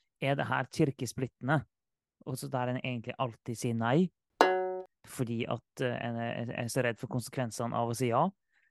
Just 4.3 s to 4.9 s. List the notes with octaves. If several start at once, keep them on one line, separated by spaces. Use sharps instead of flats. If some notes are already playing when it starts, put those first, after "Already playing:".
F#3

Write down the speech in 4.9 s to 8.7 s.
fordi at eh, en er så redd for konsekvensene av å si ja.